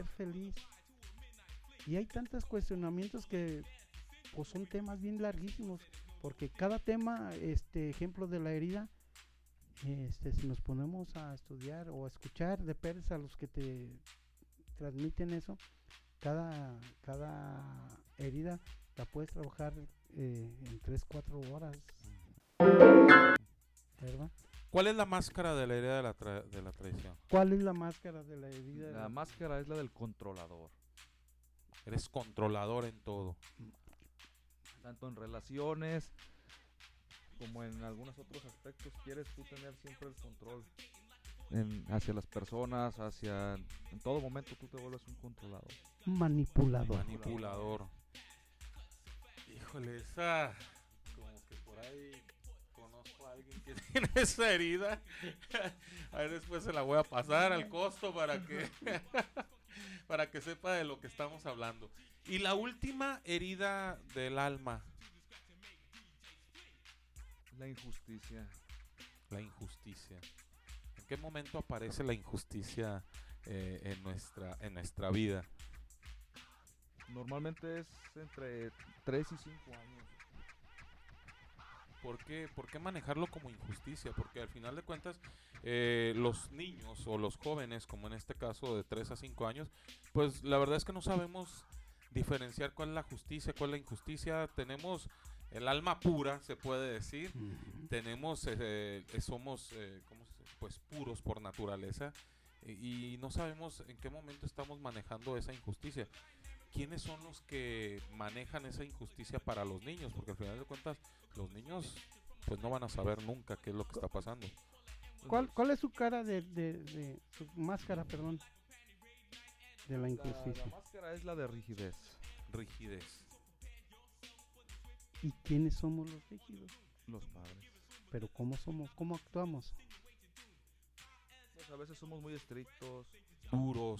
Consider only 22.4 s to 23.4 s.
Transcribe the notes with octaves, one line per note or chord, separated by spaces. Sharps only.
F3 G3
C4 C#4 E4 A4 A#4
C6 E6 F#6 G#6 A6 C7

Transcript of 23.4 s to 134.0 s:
¿verdad? ¿Cuál es la máscara de la herida de la, tra- de la traición? ¿Cuál es la máscara de la herida? La máscara es la del controlador. Eres controlador en todo. Tanto en relaciones como en algunos otros aspectos quieres tú tener siempre el control. En, hacia las personas, hacia... En todo momento tú te vuelves un controlador. Manipulador. Manipulador. Híjole, esa. Como que por ahí conozco a alguien que tiene esa herida. A ver, después se la voy a pasar al costo para que. para que sepa de lo que estamos hablando. Y la última herida del alma. La injusticia. La injusticia. ¿En qué momento aparece la injusticia eh, en, nuestra, en nuestra vida? Normalmente es entre 3 y 5 años. ¿Por qué, por qué manejarlo como injusticia? Porque al final de cuentas, eh, los niños o los jóvenes, como en este caso de 3 a 5 años, pues la verdad es que no sabemos diferenciar cuál es la justicia, cuál es la injusticia. Tenemos el alma pura, se puede decir. Tenemos, eh, eh, somos, eh, ¿cómo se- pues puros por naturaleza. Y, y no sabemos en qué momento estamos manejando esa injusticia. ¿Quiénes son los que manejan esa injusticia para los niños? Porque al final de cuentas, los niños pues no van a saber nunca qué es lo que está pasando. ¿Cuál, ¿Cuál es su cara de, de, de- su máscara, perdón? De la La, injusticia. la máscara es la de rigidez. Rigidez. ¿Y quiénes somos los rígidos? Los padres. Pero ¿cómo somos? ¿Cómo actuamos? Pues a veces somos muy estrictos. Duros.